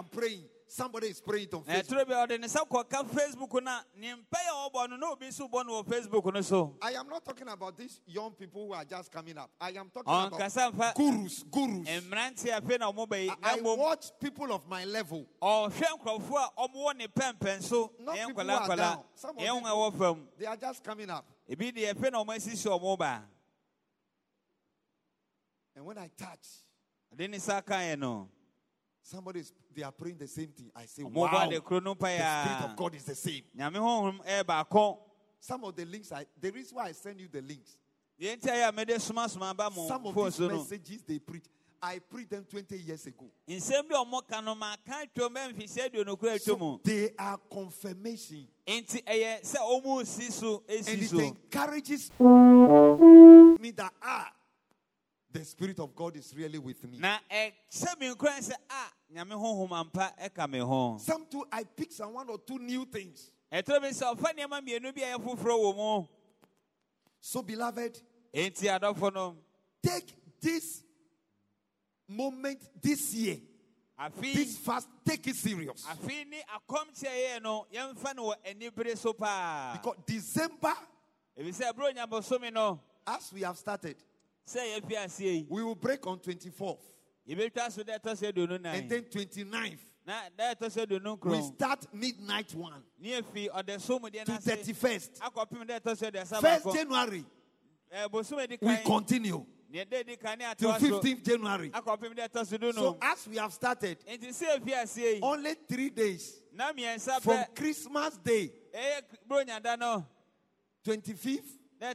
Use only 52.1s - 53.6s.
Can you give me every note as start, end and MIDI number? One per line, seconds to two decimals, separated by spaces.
52.21 52.63 59
52.68 52.90 50
53.00 53.51 64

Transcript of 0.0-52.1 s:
praying, somebody is praying it on Facebook. ɛtoro bi a ɔde ne nsa kɔka facebook na ne mpae a ɔbɔ no na obi nso bɔ no wɔ facebook no so I am not talking about these young people who are just coming up. I am talking oh, about gurus, gurus. mmeranteɛ afei na ɔmo bɛyi I, I watch people of my level. ɔhwɛ nkurɔfoɔ a ɔmowɔ ne pɛmpɛn so Not people who are down. Some of them- wɔn a ɛwɔ fam They are just coming up. ebi deɛ ɛfɛ na ɔmo asisi ɔmo ba And when I touch, somebody is they are praying the same thing. I say, wow, the de kuro no mpaeɛ Spirit of God is the same. nyame honhom ɛyɛ baako Some of the links, I, the reason why I send you the links, deɛ nti ayɛ a mede somasoma ba mo some of these messages they preach, I preached them 20 years ago. nsɛm bi a ɔmo ka no maka twom ɛmfihyia aduonu koro atwa mu So they are confirmation. nti ɛyɛ sɛ ɔmo si so And it encourages